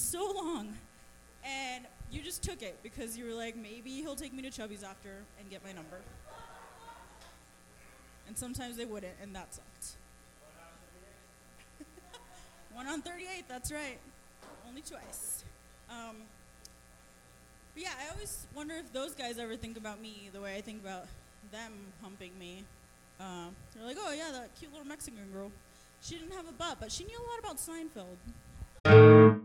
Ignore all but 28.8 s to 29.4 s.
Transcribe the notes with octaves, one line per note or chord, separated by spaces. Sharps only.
A2 D#3 A3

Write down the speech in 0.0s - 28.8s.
so long. And you just took it because you were like, maybe he'll take me to Chubby's after and get my number. And sometimes they wouldn't, and that sucked. One on 38, that's right. Only twice. Um, but yeah, I always wonder if those guys ever think about me the way I think about them humping me. Uh, they're like, oh yeah, that cute little Mexican girl. She didn't have a butt, but she knew a lot about Seinfeld.